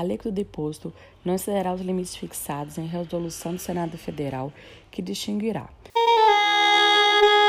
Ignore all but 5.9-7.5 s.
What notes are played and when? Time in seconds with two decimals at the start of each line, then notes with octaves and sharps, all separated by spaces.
5.96 A#4
6.07 A#4
6.17 A4
6.28 G#4
7.22 G#4